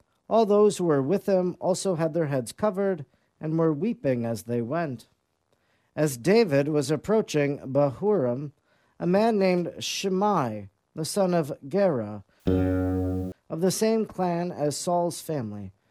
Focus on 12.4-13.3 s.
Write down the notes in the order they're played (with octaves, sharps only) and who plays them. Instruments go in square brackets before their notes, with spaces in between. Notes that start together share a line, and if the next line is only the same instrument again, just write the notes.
[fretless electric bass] F#2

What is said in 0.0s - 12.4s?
All those who were with him also had their heads covered and were weeping as they went. As David was approaching Bahurim, a man named Shimei, the son of Gera,